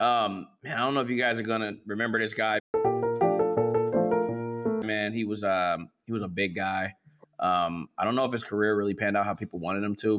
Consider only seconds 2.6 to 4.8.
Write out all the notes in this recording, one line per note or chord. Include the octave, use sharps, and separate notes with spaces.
A4
A#2 G4
A#4
F3 A3 D4 G4
A4
A#2 A4
A4
F3 A3 D4 C5
A#4
A#2
A3